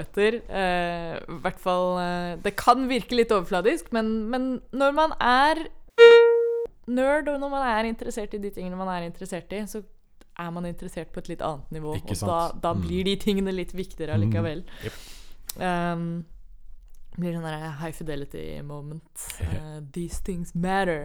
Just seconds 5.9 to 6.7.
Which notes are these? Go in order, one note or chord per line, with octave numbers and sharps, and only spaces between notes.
A#4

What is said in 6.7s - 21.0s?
nerd, og når man er interessert i de tingene man er interessert i, så er man interessert på et litt annet nivå. Og da, da Mm. blir de tingene litt viktigere allikevel. Jep. Um, det blir sånn der high fidelity moment. Uh, these things matter.